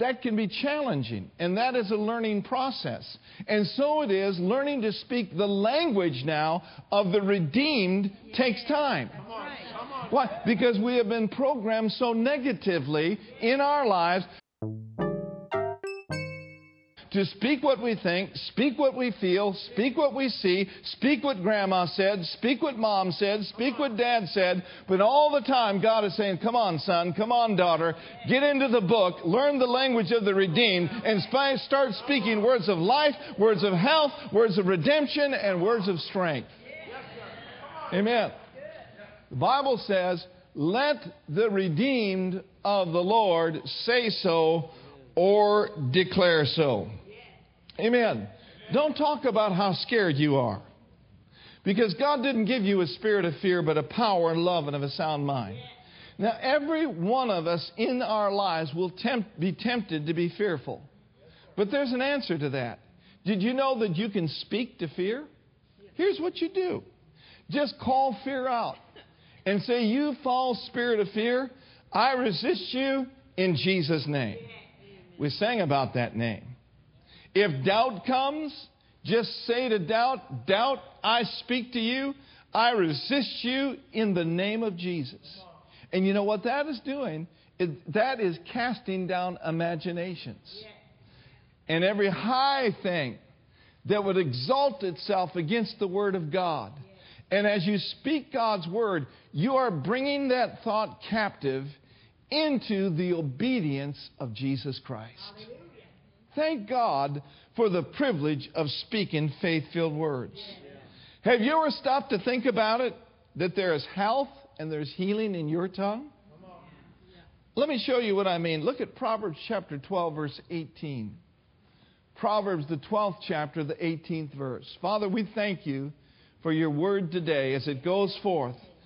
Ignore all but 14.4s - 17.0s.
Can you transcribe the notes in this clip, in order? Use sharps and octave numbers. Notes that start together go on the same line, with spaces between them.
A2
B1 D#3 F3 G3 G#4 D5
G#1 G4 E5 F5 G5 A#5
G4 E7
G1 D#3 C5 C#7 E7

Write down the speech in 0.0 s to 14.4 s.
That can be challenging, and that is a learning process. And so it is, learning to speak the language now of the redeemed takes time. Why? Because we have been programmed so negatively in our lives